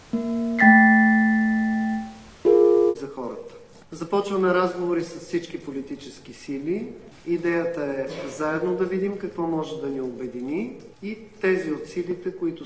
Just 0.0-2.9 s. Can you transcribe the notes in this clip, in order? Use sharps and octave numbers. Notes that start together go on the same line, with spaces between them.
A#3
A3 G5 A6 B6 C7
F4 G#4 A#4